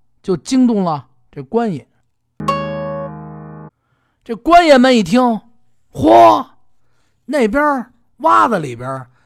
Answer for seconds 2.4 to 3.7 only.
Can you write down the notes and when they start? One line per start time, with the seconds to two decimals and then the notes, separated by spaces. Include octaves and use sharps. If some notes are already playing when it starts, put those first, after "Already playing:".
Already playing: D#2 D#3 G#3
2.48 C#5